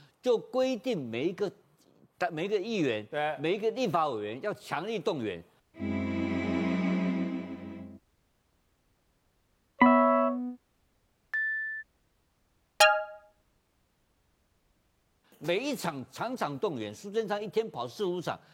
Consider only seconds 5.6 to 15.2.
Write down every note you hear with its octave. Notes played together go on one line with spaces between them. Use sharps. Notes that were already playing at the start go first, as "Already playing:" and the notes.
F#2 G#3 C4 E4
B3 C#5 E5 B5
A6
D#5 G#5 F6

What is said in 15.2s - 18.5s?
每一场场场动员，苏贞昌一天跑四五场，